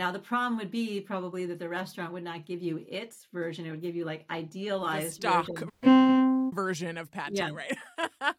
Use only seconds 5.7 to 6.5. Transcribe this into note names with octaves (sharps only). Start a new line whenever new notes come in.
C4